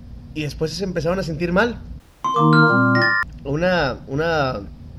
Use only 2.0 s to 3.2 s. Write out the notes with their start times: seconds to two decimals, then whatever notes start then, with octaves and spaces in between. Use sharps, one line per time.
2.24 C6
2.36 D#3 A#3 D#4 D6
2.53 F6
2.68 A#2 G3 C4
2.95 A#6
3.02 A6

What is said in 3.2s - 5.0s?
Una, una